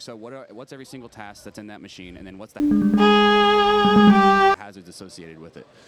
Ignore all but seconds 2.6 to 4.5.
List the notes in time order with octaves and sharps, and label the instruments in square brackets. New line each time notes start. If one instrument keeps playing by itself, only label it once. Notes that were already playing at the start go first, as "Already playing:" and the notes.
Already playing: [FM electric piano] D4
G#3
G3
G#3
[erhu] G#4
[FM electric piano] G3
G#3
G3
[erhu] G4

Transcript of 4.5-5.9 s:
hazards associated with it?